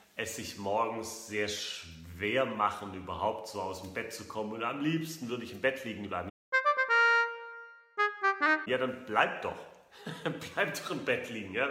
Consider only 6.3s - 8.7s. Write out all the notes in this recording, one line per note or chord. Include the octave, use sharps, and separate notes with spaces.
C5
D5
C5
A#4
G#4
G4
D4
D#4